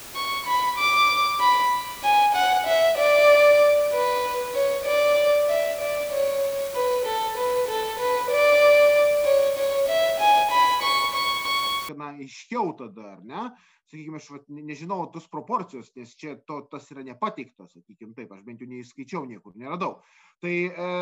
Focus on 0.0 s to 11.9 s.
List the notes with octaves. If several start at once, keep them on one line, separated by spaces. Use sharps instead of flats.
C#6
B5
D6
B5
G#5
F#5
E5
D5
B4
C#5
D5
E5
D5
C#5
B4
A4
B4
A4
B4
D5
C#5
C#5
E5
G#5
B5
C#6
C#6
C#6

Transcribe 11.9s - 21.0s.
na, aiškiau tada, ar ne? Sakykime, aš vat, nežinau tos proporcijos, nes čia to, tas yra nepateiktas, sakykime taip, aš bent jau neįskaičiau niekur, neradau. Tai, e,